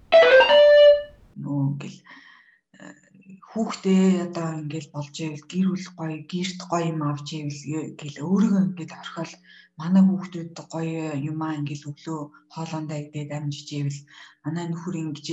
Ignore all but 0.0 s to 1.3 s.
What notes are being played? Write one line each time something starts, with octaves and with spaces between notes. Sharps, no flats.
E5
B4
C5
A#5
D5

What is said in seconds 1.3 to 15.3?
нөө ингээл хүүхдээ одоо ингээл болж ивэл гэр бүл гоё гэрт гоё юм авч ивэл гэл өөрийгөө ингээд орхиол манай хүүхдүүд гоё юмаа ингээл өглөө хоолондоо идээд амжиж ивэл манай нөхөр ингэж